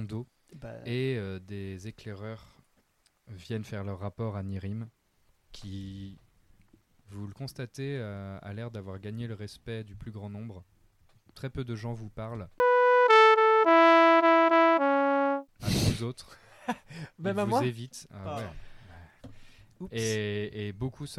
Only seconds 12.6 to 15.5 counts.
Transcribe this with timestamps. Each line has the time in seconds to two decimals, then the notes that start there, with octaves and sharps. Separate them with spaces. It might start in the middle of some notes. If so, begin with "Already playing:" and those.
Already playing: B4
13.09 A4
13.37 A4
13.65 E4
14.22 E4
14.50 E4
14.79 C#4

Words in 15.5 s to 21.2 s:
à vous autres. Même à vous moi évitent. Ah Ah. ouais. Oups. Et, et beaucoup se